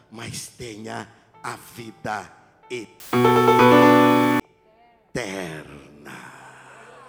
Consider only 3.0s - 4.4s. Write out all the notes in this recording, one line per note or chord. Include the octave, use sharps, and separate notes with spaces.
B2
A4
A4
A4
B2 B4
D4
D4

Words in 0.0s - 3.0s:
mas tenha a vida